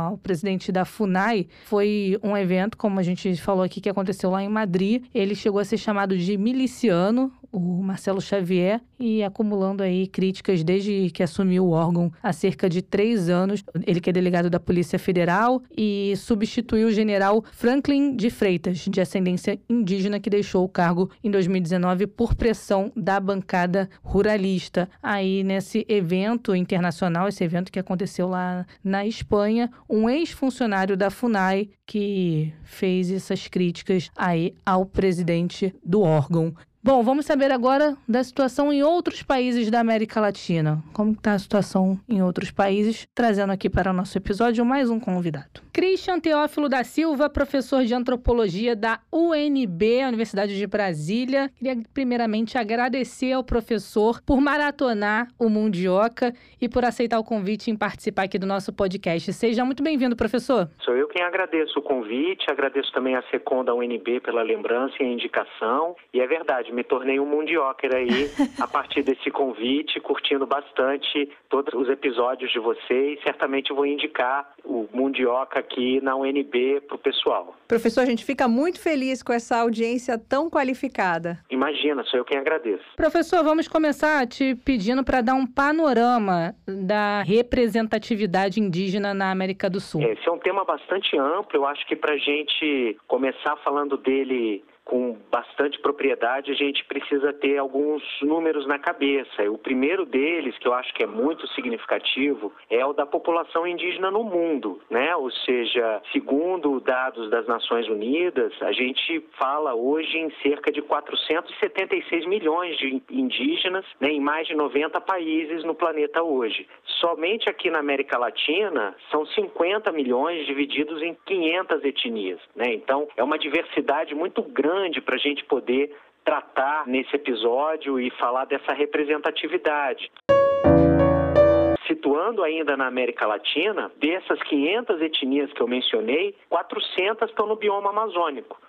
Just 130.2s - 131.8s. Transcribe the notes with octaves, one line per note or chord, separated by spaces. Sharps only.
C#5
E2 C#3 E3 D5
C#5
D5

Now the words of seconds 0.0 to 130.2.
ao presidente da FUNAI, foi um evento, como a gente falou aqui, que aconteceu lá em Madrid. Ele chegou a ser chamado de miliciano, o Marcelo Xavier, e acumulando aí críticas desde que assumiu o órgão há cerca de três anos. Ele que é delegado da Polícia Federal e substituiu o general Franklin de Freitas, de ascendência indígena, que deixou o cargo em 2019 por pressão da bancada ruralista. Aí, nesse evento internacional, esse evento que aconteceu lá na Espanha, um ex-funcionário da FUNAI que fez essas críticas aí ao presidente do órgão Bom, vamos saber agora da situação em outros países da América Latina. Como está a situação em outros países? Trazendo aqui para o nosso episódio mais um convidado. Christian Teófilo da Silva, professor de antropologia da UNB, Universidade de Brasília. Queria primeiramente agradecer ao professor por maratonar o Mundioca e por aceitar o convite em participar aqui do nosso podcast. Seja muito bem-vindo, professor. Sou eu quem agradeço o convite, agradeço também a SECOM da UNB pela lembrança e a indicação. E é verdade, me tornei um mundioker aí a partir desse convite, curtindo bastante todos os episódios de vocês. Certamente vou indicar o Mundioca aqui na UNB para o pessoal. Professor, a gente fica muito feliz com essa audiência tão qualificada. Imagina, sou eu quem agradeço. Professor, vamos começar te pedindo para dar um panorama da representatividade indígena na América do Sul. Esse é um tema bastante amplo. Eu acho que para a gente começar falando dele com bastante propriedade, a gente precisa ter alguns números na cabeça. O primeiro deles, que eu acho que é muito significativo, é o da população indígena no mundo, né? Ou seja, segundo dados das Nações Unidas, a gente fala hoje em cerca de 476 milhões de indígenas né, em mais de 90 países no planeta hoje. Somente aqui na América Latina são 50 milhões divididos em 500 etnias, né? Então, é uma diversidade muito grande grande para a gente poder tratar nesse episódio e falar dessa representatividade.